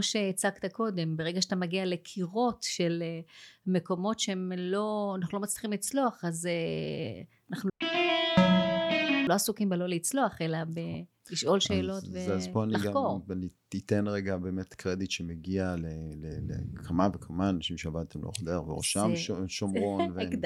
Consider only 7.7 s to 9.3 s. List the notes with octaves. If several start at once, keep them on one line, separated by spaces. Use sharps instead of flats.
E4
F4
E4
F#3
D#4
C#4